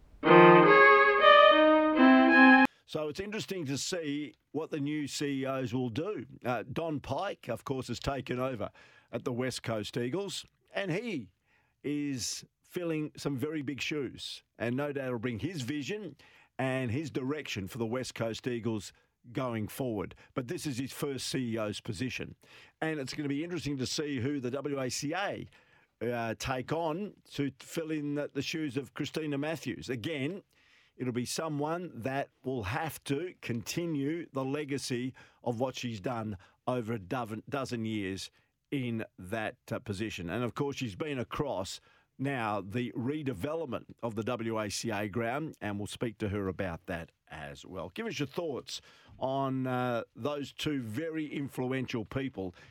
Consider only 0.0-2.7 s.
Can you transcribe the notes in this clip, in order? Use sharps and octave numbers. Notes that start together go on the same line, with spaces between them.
D#3 F3
G#4 C#5
D5 D#5
D#4
C4 E4
C4 G#5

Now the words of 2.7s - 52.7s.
So it's interesting to see what the new CEOs will do. Uh, Don Pyke, of course, has taken over at the West Coast Eagles, and he is filling some very big shoes. And no doubt will bring his vision and his direction for the West Coast Eagles going forward. But this is his first CEO's position. And it's going to be interesting to see who the WACA uh, take on to fill in the, the shoes of Christina Matthews. Again, it'll be someone that will have to continue the legacy of what she's done over a dozen, years in that uh, position. And of course, she's been across now the redevelopment of the WACA ground, and we'll speak to her about that as well. Give us your thoughts on uh, those two very influential people